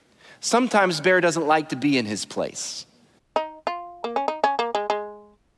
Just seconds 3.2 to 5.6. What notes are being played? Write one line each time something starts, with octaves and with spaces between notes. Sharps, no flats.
D#4
F4
A#3
C#4
D#4
C#4
A#3
G#3
G#3